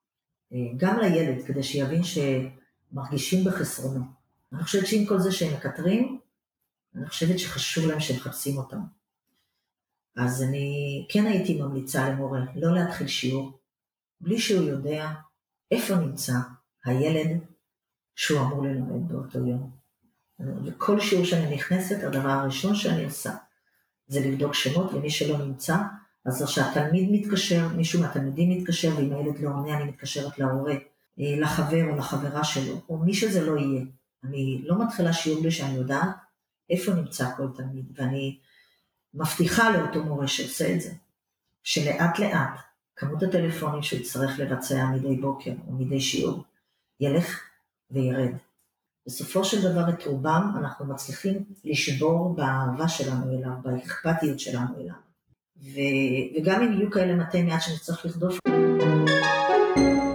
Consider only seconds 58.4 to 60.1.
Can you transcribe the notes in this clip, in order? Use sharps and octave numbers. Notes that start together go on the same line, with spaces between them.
E2 B3 G4
D#3 B4
C#5 G#6 A6
G#5 A#5 D#6
F#4 G#4
A#1 C#4 C7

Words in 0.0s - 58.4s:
uh, גם לילד, כדי שיבין שמרגישים בחסרונו. אני חושבת שעם כל זה שהם מקטרים, אני חושבת שחשוב להם שהם מחפשים אותם. אז אני כן הייתי ממליצה למורה לא להתחיל שיעור בלי שהוא יודע איפה נמצא הילד שהוא אמור ללמד באותו יום. וכל שיעור שאני נכנסת, הדבר הראשון שאני עושה זה לבדוק שמות, ומי שלא נמצא, אז כשהתלמיד מתקשר, מישהו מהתלמידים מתקשר, ואם הילד לא עונה, אני מתקשרת להורה, אה, לחבר או לחברה שלו, או מי שזה לא יהיה. אני לא מתחילה שיעור בלי שאני יודעת איפה נמצא כל תלמיד, ואני מבטיחה לאותו מורה שעושה את זה, שלאט לאט כמות הטלפונים שהוא יצטרך לבצע מדי בוקר או מדי שיעור ילך וירד. בסופו של דבר את רובם אנחנו מצליחים לשבור באהבה שלנו אליו, באכפתיות שלנו אליו. ו, וגם אם יהיו כאלה מתי מעט שנצטרך לרדוף